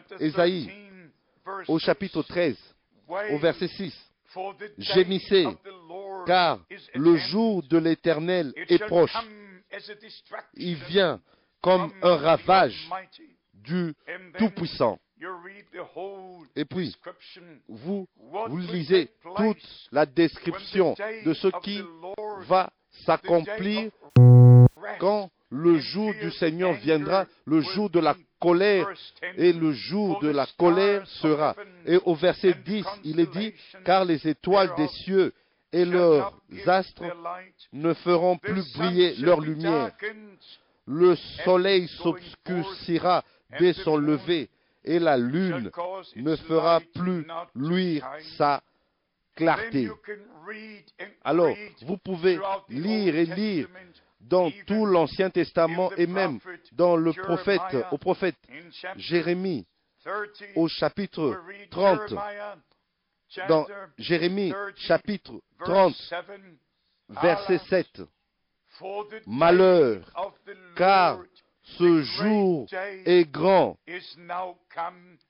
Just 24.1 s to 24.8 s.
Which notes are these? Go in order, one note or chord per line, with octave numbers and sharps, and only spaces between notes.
B2